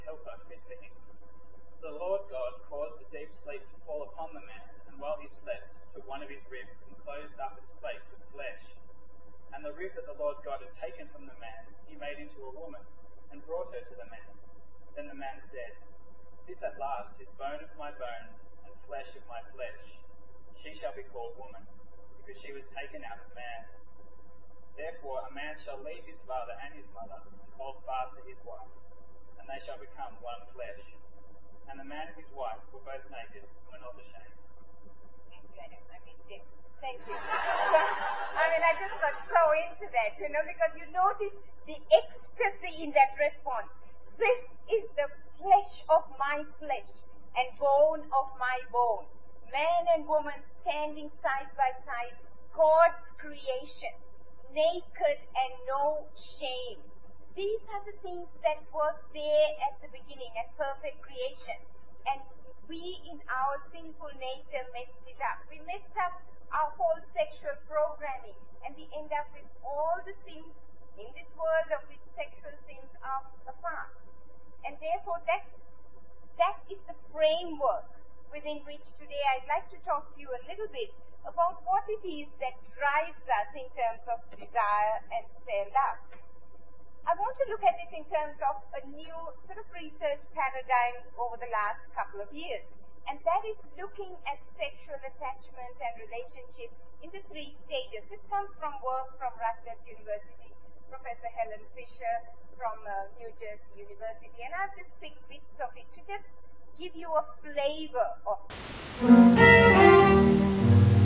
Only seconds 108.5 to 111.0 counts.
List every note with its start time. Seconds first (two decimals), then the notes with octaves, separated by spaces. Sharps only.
109.01 F#3 A#3 B3
109.36 C#2 F#2 G3 A#4 E5
109.73 F4 G4
110.03 D#2 G3
110.56 G2 A#2